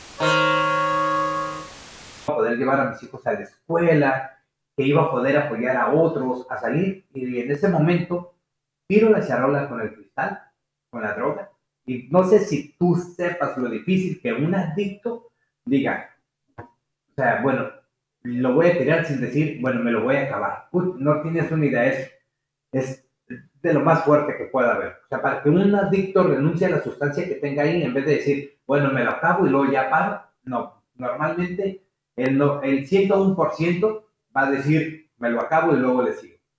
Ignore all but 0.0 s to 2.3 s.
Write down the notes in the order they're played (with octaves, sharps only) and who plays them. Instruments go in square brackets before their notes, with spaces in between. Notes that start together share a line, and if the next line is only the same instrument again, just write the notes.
[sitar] D#3 C5 [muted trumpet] C#5 [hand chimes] A#5 F6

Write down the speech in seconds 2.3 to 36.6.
a poder llevar a mis hijos a la escuela, que iba a poder apoyar a otros a salir. Y en ese momento, tiro la charola con el cristal, con la droga. Y no sé si tú sepas lo difícil que un adicto diga, o sea, bueno, lo voy a tirar sin decir, bueno, me lo voy a acabar. no tienes una idea, es, es de lo más fuerte que pueda haber. O sea, para que un adicto renuncie a la sustancia que tenga ahí, en vez de decir, bueno, me lo acabo y luego ya paro, no. Normalmente el, no, el 101% va a decir, me lo acabo y luego le sigo.